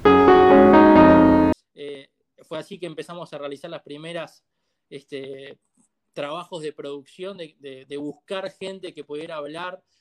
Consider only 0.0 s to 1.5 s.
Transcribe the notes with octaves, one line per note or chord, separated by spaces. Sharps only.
F#2 G#4
F#4
G#3 C#4
D#4
F2 D#4